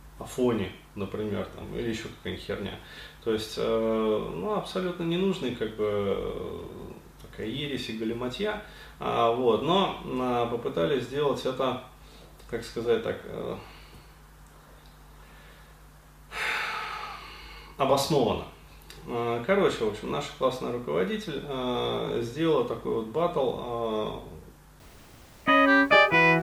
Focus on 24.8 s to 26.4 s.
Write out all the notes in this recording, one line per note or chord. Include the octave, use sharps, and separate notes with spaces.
C#4 C#5 D#5 B5
G4
G4 G#4 D5 D#5
E3 F#4 B4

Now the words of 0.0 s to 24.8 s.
Афони, например, там, или еще какая-нибудь херня. То есть, ну, абсолютно ненужный, как бы, такая ересь и галиматья, а, вот, но а, попытались сделать это, как сказать так, обоснованно. А, короче, в общем, наш классный руководитель э, сделала такой вот батл э,